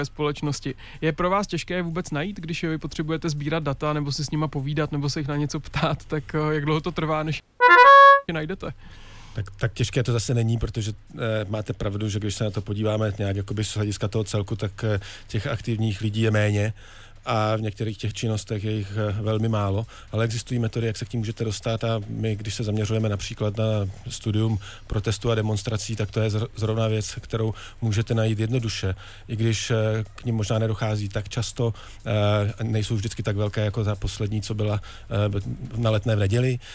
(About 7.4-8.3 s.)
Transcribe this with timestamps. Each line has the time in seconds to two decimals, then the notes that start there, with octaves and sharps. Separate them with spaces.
7.61 B4
7.69 F4
7.77 B4
7.84 C#5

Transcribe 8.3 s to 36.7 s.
je najdete? Tak, tak těžké to zase není, protože e, máte pravdu, že když se na to podíváme nějak jakoby z hlediska toho celku, tak e, těch aktivních lidí je méně a v některých těch činnostech je jich eh, velmi málo, ale existují metody, jak se k tím můžete dostat a my, když se zaměřujeme například na studium protestu a demonstrací, tak to je zrovna věc, kterou můžete najít jednoduše, i když eh, k ním možná nedochází tak často, eh, nejsou vždycky tak velké jako ta poslední, co byla na letné v neděli,